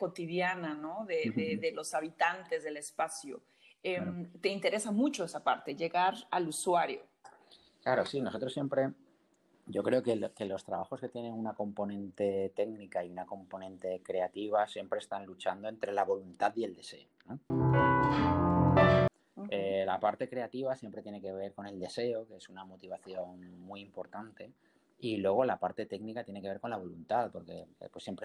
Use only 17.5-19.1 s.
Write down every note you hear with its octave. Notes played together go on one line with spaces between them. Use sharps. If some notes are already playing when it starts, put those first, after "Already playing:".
Already playing: C3 E3
C2
B4 C#5
C2
D3
F2
F3
F1
F#3 D5 E5